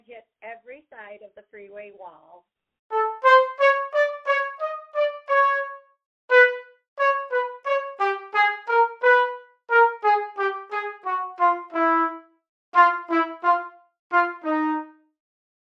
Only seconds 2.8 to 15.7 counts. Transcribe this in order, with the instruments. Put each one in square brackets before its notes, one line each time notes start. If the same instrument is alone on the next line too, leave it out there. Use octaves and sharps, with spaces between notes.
[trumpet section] A4
C5
C#5
D5
C#5
D#5
D5
C#5
B4
C#5
B4
C#5
G4
G#4
A#4
B4
A#4
G#4
G4
G#4
F#4
F4
E4
F4
E4
F4
F4
D#4